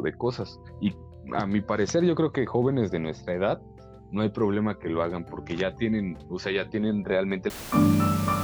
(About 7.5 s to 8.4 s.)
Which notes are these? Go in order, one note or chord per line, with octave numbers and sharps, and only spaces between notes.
A1 G2 D3 A3 D6
E6
D6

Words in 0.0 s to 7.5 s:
de cosas. Y a mi parecer, yo creo que jóvenes de nuestra edad no hay problema que lo hagan porque ya tienen, o sea, ya tienen realmente